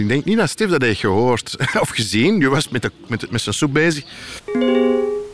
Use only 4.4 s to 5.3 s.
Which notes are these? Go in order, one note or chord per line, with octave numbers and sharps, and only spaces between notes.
G#4
B3
C5
G4
G#4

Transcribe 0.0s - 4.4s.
Ik denk niet dat Stef dat heeft gehoord of gezien. Je was met, de, met, met zijn soep bezig.